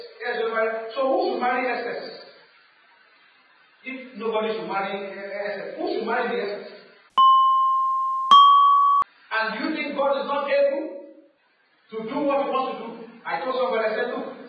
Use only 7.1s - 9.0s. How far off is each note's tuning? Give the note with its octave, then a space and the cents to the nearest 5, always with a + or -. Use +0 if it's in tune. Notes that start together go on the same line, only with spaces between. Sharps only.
C6 +20
C#6 +35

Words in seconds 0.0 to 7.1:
AS should marry. So who should marry SS? If nobody should marry SS, who should marry the SS?